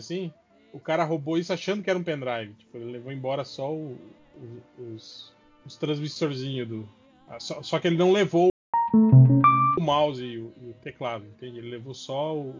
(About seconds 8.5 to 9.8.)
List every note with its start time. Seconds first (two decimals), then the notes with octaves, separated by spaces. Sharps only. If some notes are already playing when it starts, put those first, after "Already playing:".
8.74 A#5
8.94 A3
9.12 C3
9.30 C#4
9.44 D6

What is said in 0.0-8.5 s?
assim o cara roubou isso achando que era um pendrive. Tipo, ele levou embora só o, o, os, os transmissorzinhos do. Só, só, que ele não levou